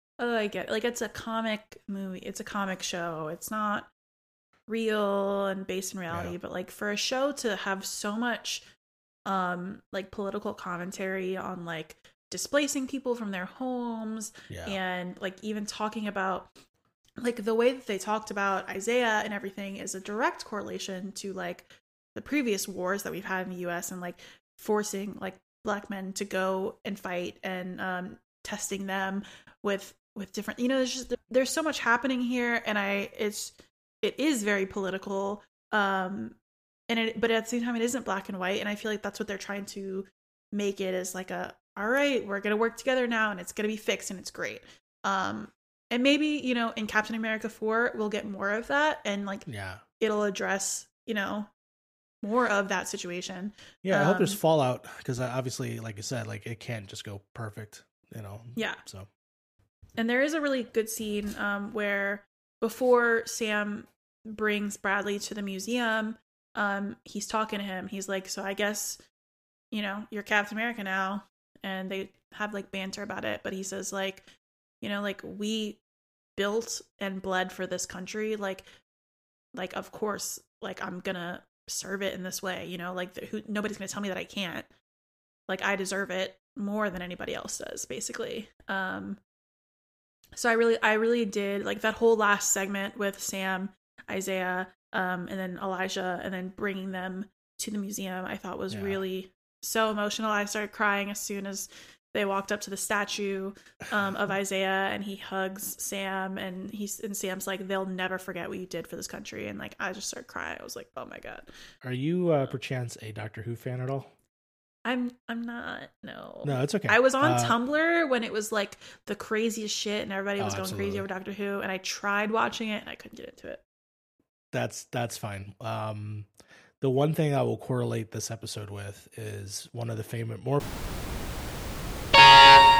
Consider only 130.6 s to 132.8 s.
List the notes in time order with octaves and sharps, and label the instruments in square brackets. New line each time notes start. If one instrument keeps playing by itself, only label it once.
[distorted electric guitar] G#4 C#5 [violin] A#5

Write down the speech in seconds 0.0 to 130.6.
oh, I get like it's a comic movie, it's a comic show. It's not real and based in reality, Yeah. but like for a show to have so much um like political commentary on like displacing people from their homes Yeah. and like even talking about like the way that they talked about Isaiah and everything is a direct correlation to like the previous wars that we've had in the US and like forcing like black men to go and fight and um testing them with with different you know there's just there's so much happening here and I it's it is very political um and it but at the same time it isn't black and white and I feel like that's what they're trying to make it as like a all right we're gonna work together now and it's gonna be fixed and it's great um and maybe you know in captain america 4 we'll get more of that and like Yeah. it'll address you know more of that situation Yeah. I hope there's Um, fallout because obviously, like you said, like it can't just go perfect, you know? yeah So, and there is a really good scene um where before sam brings bradley to the museum um he's talking to him. He's like so i guess you know you're captain america now. And they have like banter about it but he says like you know like we built and bled for this country. Like like of course like i'm gonna serve it in this way you know like who, nobody's gonna tell me that i can't. Like i deserve it more than anybody else does basically. Um so i really i really did like that whole last segment with sam isaiah um and then elijah and then bringing them to the museum i thought was Yeah. really so emotional i started crying as soon as they walked up to the statue um, of Isaiah and he hugs Sam and he's and Sam's like they'll never forget what you did for this country and like I just started crying. I was like, "Oh my god." are you uh, perchance a Doctor Who fan at all? I'm I'm not no. No, it's okay. I was on Uh, Tumblr when it was like the craziest shit and everybody Oh, was going absolutely. crazy over Doctor Who and I tried watching it and I couldn't get into it. That's that's fine. Um, the one thing I will correlate this episode with is one of the famous, more